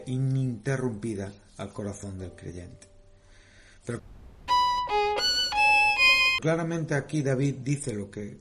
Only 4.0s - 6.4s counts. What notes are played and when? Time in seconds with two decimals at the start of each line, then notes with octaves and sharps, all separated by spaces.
4.48 B5
4.90 G#4
5.19 F#6
5.55 G#5 E7
5.99 C6 D#7